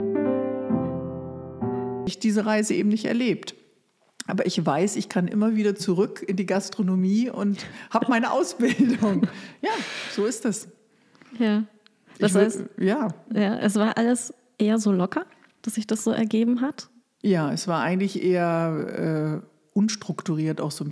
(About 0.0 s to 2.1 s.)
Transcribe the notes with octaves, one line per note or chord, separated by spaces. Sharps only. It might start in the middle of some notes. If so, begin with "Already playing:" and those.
Already playing: A2 G3 G4
D4
C4
F2 C3 E3 G3 C4
B2 G3